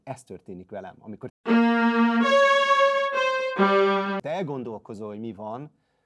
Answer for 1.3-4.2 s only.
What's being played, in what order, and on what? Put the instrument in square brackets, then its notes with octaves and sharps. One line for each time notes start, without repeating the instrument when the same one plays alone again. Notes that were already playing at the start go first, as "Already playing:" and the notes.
[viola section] A#3
C#5
C5
G3